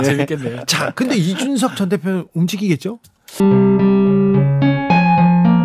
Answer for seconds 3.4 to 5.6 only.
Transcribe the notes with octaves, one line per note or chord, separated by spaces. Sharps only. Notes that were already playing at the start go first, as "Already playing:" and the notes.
Already playing: G3 A5
C3
G3
C#3
C#3
C#4
F3 G#5
F3
A#3